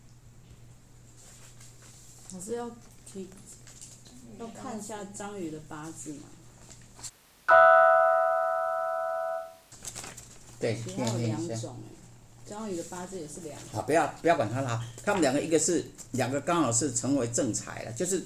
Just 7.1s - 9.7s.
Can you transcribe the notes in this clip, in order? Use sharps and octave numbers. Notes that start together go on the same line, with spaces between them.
E5 F#5 B5 D#6 E6 F#6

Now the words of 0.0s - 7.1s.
我是要提要看一下张宇的八字嘛？